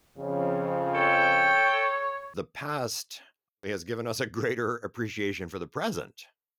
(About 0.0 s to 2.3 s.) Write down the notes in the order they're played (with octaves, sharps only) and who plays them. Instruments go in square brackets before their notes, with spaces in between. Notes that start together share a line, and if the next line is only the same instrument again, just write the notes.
[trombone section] F2 C#3
[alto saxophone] A4 [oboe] C#5 [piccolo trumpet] G5